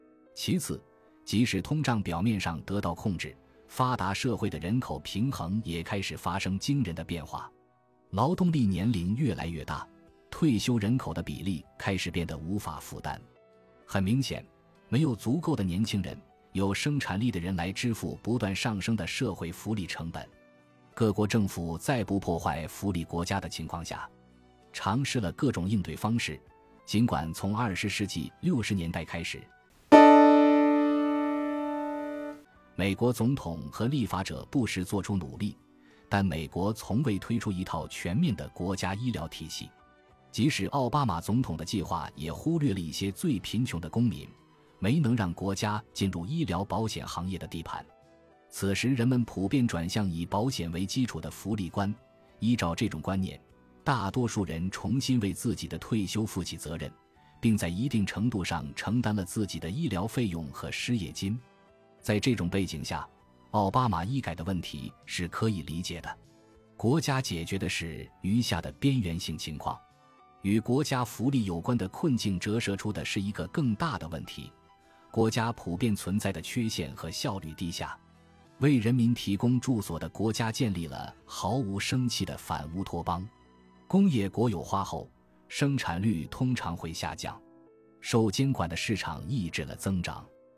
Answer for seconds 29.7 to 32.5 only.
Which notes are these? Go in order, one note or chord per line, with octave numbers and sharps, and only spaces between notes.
D4 A4 D#5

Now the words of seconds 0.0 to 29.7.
其次，即使通胀表面上得到控制，发达社会的人口平衡也开始发生惊人的变化。劳动力年龄越来越大，退休人口的比例开始变得无法负担。很明显，没有足够的年轻人、有生产力的人来支付不断上升的社会福利成本。各国政府在不破坏福利国家的情况下。尝试了各种应对方式，尽管从二十世纪六十年代开始，